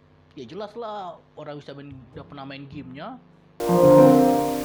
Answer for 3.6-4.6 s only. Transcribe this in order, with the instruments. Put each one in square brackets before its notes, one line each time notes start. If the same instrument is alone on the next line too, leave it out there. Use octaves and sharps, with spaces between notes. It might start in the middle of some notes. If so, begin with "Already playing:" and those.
Already playing: [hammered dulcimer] D4 F4 G4 A#4
[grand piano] F3 [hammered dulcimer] C5
[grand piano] D3
[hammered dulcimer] A#4
[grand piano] C4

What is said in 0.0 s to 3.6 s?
Ya jelas lah orang bisa main, udah pernah main gamenya.